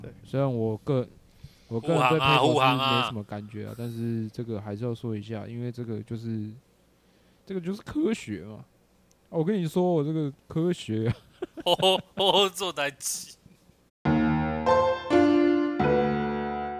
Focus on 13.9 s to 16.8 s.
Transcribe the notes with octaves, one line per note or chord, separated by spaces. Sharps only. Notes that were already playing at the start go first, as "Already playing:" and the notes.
D#2
C5 A5 C6
D4 F4
D2 B4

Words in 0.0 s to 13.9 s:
对，虽然我个 我个人对 Pecco 是没什么感觉啊，但是这个还是要说一下，因为这个就是 这个就是科学嘛。我跟你说，我这个科学啊，哦哦，做代志。